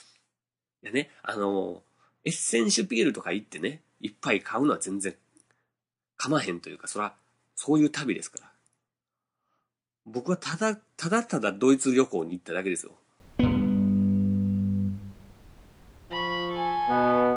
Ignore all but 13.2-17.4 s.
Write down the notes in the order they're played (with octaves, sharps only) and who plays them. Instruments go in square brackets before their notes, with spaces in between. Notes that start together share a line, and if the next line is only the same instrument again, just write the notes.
[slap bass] G2 B3
[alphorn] F3 [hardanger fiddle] B5 C#6
[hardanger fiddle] A4 G#5
[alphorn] B2 [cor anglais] B3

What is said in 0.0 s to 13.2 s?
いやね、あの、エッセンシュピールとか行ってね、いっぱい買うのは全然構わへんというか、そら、そういう旅ですから。僕はただ、ただただドイツ旅行に行っただけですよ。